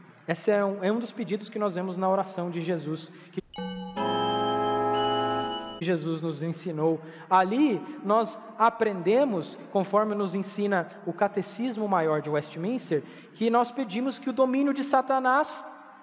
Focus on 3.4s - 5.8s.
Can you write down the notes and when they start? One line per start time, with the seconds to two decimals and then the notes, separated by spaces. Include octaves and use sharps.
3.54 F#3 G#5 F#7
3.97 A#2 G#3 C4 E4 G#4 B5 G6
4.93 F#6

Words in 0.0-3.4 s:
Esse é um, é um dos pedidos que nós vemos na oração de Jesus, que